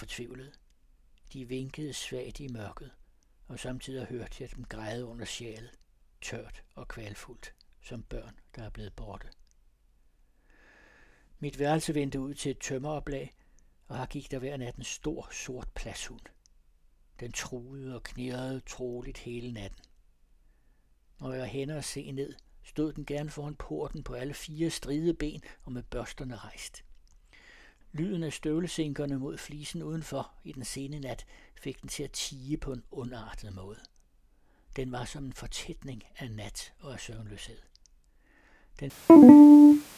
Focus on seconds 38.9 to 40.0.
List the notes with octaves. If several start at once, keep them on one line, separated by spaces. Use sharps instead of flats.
E4
D4
B3
D4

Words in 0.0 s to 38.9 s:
fortvivlede. De vinkede svagt i mørket, og samtidig hørte jeg dem græde under sjælet tørt og kvalfuldt, som børn, der er blevet borte. Mit værelse vendte ud til et tømmeroplag, og her gik der hver nat en stor, sort pladshund. Den truede og knirrede troligt hele natten. Når jeg hænder og se ned, stod den gerne foran porten på alle fire stride ben og med børsterne rejst. Lyden af støvlesinkerne mod flisen udenfor i den sene nat fik den til at tige på en ondartet måde. Den var som en fortætning af nat og af søvnløshed. Den